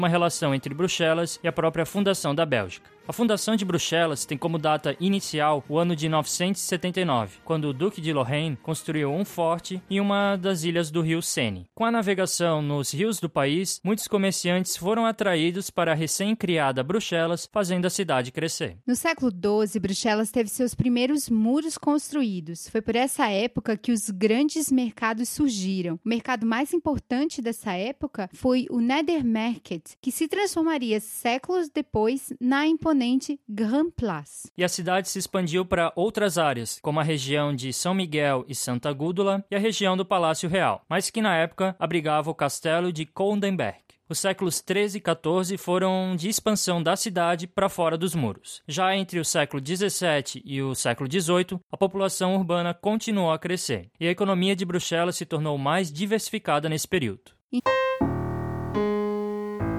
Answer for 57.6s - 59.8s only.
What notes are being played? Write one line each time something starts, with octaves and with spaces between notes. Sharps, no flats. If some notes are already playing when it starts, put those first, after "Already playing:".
C5 A#6
D#1
G#3
A1